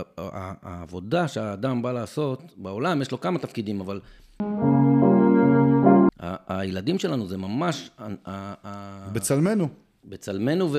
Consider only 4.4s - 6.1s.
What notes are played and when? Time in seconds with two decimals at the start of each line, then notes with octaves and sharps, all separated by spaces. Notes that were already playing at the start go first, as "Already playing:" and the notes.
Already playing: G#3
4.61 C#3 A#3
5.02 G3 C#4 F4
5.42 C#3
5.83 G3 C#4 F4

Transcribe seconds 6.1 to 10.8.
הילדים שלנו זה ממש, בצלמנו. בצלמנו,